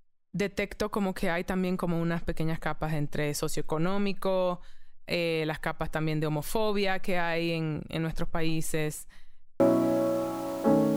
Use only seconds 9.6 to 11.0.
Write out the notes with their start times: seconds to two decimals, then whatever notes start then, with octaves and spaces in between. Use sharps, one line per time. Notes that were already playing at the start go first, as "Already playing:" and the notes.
Already playing: B2 F#3 C#4 E4
10.64 D#3 A3 C#4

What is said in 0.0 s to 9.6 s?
detecto como que hay también como unas pequeñas capas entre socioeconómico, eh, las capas también de homofobia que hay en, nuestros países.